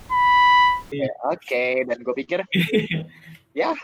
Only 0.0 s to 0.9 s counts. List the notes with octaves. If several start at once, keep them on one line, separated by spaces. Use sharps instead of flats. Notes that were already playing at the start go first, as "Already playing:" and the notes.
B5